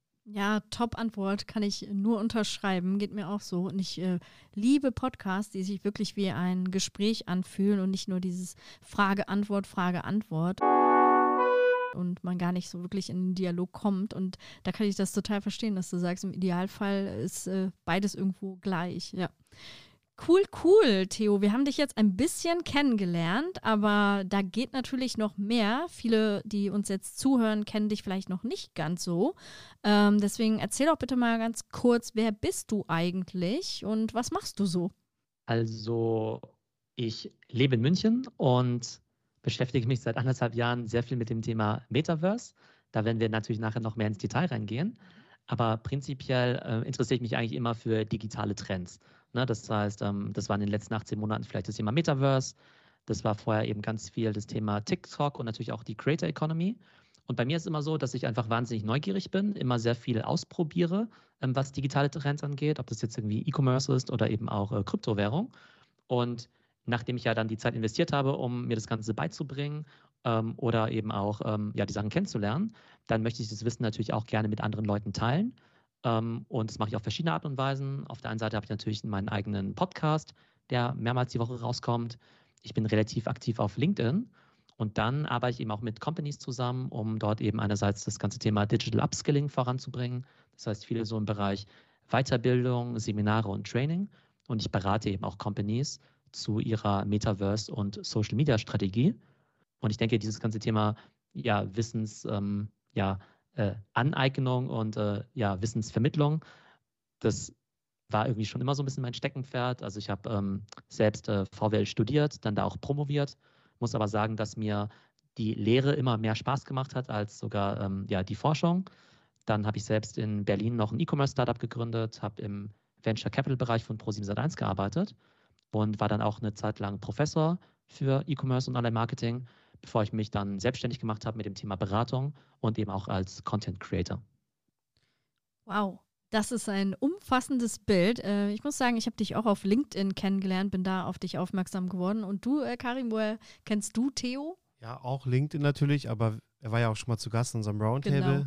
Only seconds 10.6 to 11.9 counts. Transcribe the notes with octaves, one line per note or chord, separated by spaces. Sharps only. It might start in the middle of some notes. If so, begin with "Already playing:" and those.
Already playing: B3 D4 F#4 G#4
B4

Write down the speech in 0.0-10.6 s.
Ja, Top-Antwort kann ich nur unterschreiben, geht mir auch so. Und ich äh, liebe Podcasts, die sich wirklich wie ein Gespräch anfühlen und nicht nur dieses Frage-Antwort, Frage-Antwort